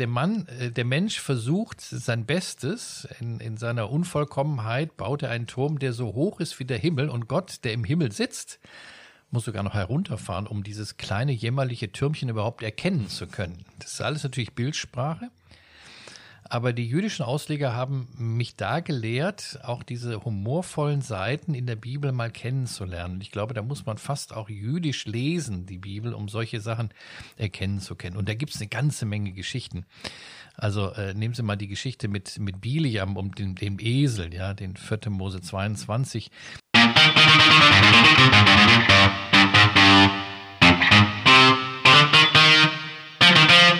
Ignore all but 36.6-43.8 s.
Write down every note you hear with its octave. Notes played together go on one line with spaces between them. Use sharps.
A#2
D#3
D#3
D#3
D#3
D#3
D3
G2
G#2
A#2
D#3
C3
G#2
G2
G#2
A#2
G2
G2
G#2
G2
F2
G#2
C3
C3
D3
D#3
D#3
F3
D#3
F3